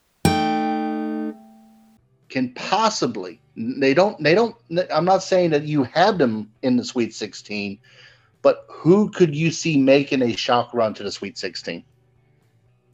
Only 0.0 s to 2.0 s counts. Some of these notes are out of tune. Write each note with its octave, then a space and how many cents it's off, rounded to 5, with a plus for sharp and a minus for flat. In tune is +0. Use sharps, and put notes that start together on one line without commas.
A3 +10 D#4 -20 G5 +0